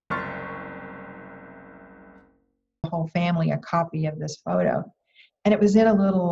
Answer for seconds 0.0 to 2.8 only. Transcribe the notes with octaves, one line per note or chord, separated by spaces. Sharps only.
F#1 C2 C6 C#6 F6 A6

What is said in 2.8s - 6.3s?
whole family a copy of this photo. And it was in a little